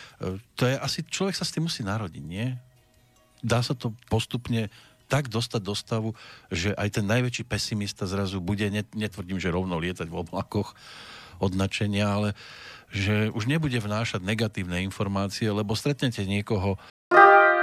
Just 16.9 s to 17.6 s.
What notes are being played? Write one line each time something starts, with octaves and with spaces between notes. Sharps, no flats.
F4 G4 D#5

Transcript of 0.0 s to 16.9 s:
e, to je asi, človek sa s tým musí narodiť, nie? Dá sa to postupne tak dostať do stavu, že aj ten najväčší pesimista zrazu bude, netvrdím, že rovno lietať v oblakoch od načenia, ale že už nebude vnášať negatívne informácie, lebo stretnete niekoho,